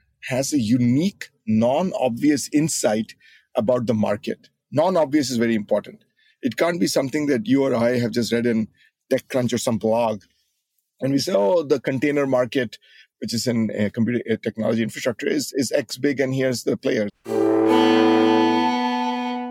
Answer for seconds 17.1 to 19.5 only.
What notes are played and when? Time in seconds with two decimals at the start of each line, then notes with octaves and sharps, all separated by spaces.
17.27 A2 G4
17.68 B3 A5